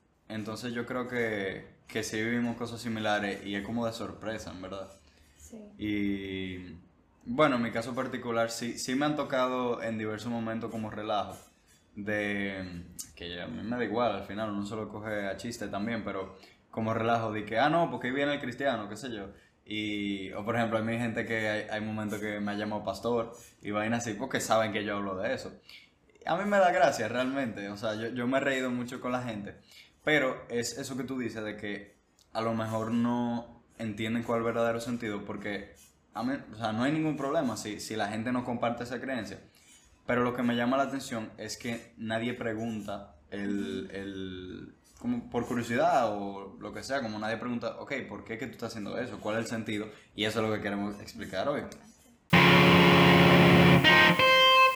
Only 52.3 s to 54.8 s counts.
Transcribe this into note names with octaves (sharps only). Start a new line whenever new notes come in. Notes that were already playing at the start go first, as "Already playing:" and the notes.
F2 C#3
F3 D#4
C5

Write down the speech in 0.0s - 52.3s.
Entonces yo creo que, que sí vivimos cosas similares y es como de sorpresa, en verdad. Sí. Y bueno, en mi caso particular sí, sí me han tocado en diversos momentos como relajo. De que a mí me da igual, al final uno se lo coge a chiste también, pero como relajo de que, ah, no, porque ahí viene el cristiano, qué sé yo. Y, o por ejemplo, hay gente que hay, momentos que me ha llamado pastor y vaina así porque saben que yo hablo de eso. A mí me da gracia realmente, o sea, yo, yo me he reído mucho con la gente. Pero es eso que tú dices de que a lo mejor no entienden cuál es el verdadero sentido porque a mí, o sea, no hay ningún problema si, si la gente no comparte esa creencia. Pero lo que me llama la atención es que nadie pregunta el, el como por curiosidad o lo que sea, como nadie pregunta, ok, ¿por qué que tú estás haciendo eso? ¿Cuál es el sentido? Y eso es lo que queremos explicar hoy.